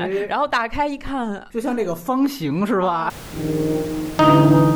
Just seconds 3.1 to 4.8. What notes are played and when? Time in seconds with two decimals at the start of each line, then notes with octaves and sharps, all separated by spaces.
3.34 A#1 D#3
4.19 A1 D3 E3 D#4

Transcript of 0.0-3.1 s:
然后打开一看，就像这个方形是吧？